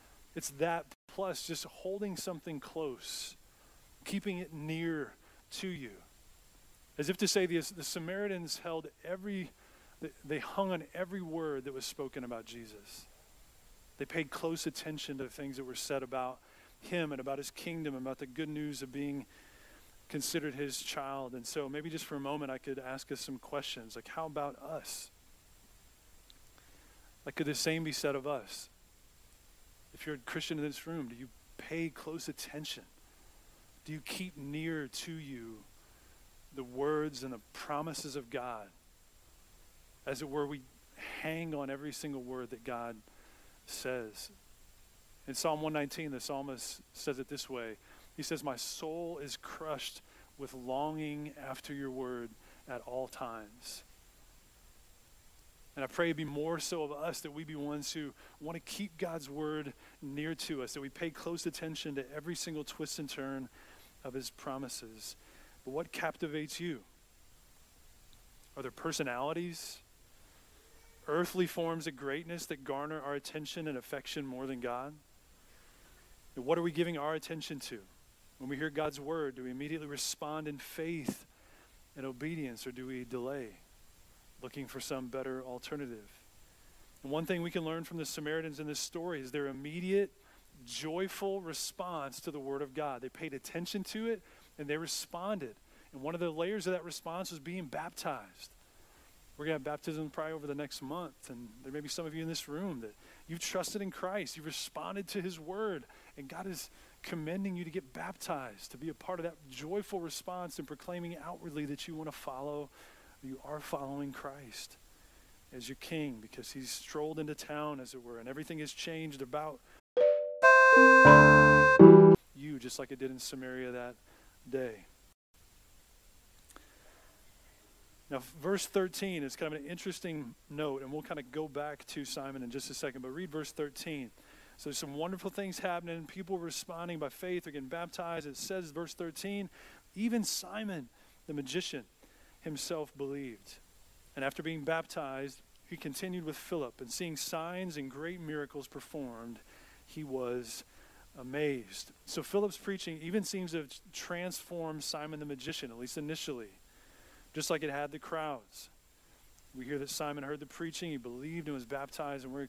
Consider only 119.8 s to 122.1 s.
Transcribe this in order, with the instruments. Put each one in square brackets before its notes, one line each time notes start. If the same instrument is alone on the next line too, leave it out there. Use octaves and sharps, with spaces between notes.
[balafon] B4 D5
[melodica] C5 [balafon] E5
[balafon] C4 A#4
[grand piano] D2 [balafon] D5 B5 C6
[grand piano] E3 G3 [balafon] E4 F#4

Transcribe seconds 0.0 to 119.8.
it's that plus just holding something close, keeping it near to you. As if to say, the, the Samaritans held every, they hung on every word that was spoken about Jesus. They paid close attention to the things that were said about him and about his kingdom, and about the good news of being considered his child. And so maybe just for a moment, I could ask us some questions like, how about us? Like, could the same be said of us? If you're a Christian in this room, do you pay close attention? Do you keep near to you the words and the promises of God? As it were, we hang on every single word that God says. In Psalm 119, the psalmist says it this way He says, My soul is crushed with longing after your word at all times. And I pray it be more so of us that we be ones who want to keep God's word near to us, that we pay close attention to every single twist and turn of his promises. But what captivates you? Are there personalities? Earthly forms of greatness that garner our attention and affection more than God? What are we giving our attention to? When we hear God's word, do we immediately respond in faith and obedience, or do we delay, looking for some better alternative? And one thing we can learn from the Samaritans in this story is their immediate, joyful response to the word of God. They paid attention to it and they responded. And one of the layers of that response was being baptized. We're going to have baptism probably over the next month. And there may be some of you in this room that you've trusted in Christ. You've responded to his word. And God is commending you to get baptized, to be a part of that joyful response and proclaiming outwardly that you want to follow, you are following Christ as your king because he's strolled into town, as it were. And everything has changed about